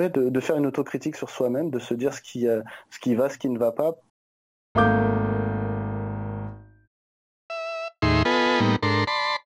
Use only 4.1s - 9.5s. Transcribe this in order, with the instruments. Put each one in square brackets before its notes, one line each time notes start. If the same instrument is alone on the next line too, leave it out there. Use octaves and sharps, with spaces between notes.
[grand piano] G#1 A3 A#3 F5 D6 G6
[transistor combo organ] E5
D#2 A2 D#4 G#4 E5 C6
B3 F4 A4 B4 D#5 G#5
A2 G3 A#3 B3 D#4
G#2 D4 A4 A#4 C6
D5 A5 B5 C6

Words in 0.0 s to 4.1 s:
faire une autocritique sur soi-même, de se dire ce qui va, ce qui ne va pas,